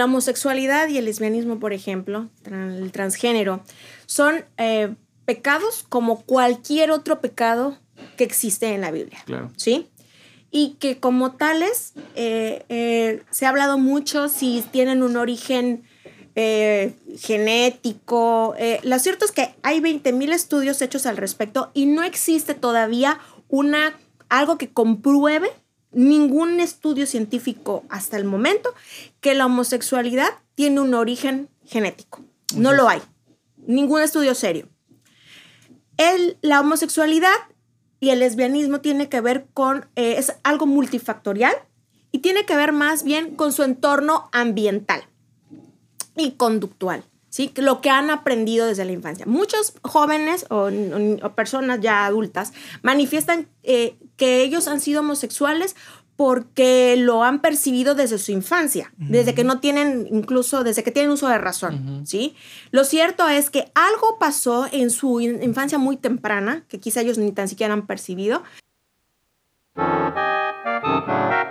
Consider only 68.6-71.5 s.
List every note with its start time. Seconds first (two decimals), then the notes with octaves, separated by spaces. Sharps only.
69.78 F2 D#3 F3 C#4 A4
70.16 G4 D#5 G#5
70.66 A#3 D5 F5
70.84 F#2 C3 D#3 A4 A5 D#6
71.07 A2 C#3 F#3 A3 D4
71.30 F#4 A#4 E5 F5 G5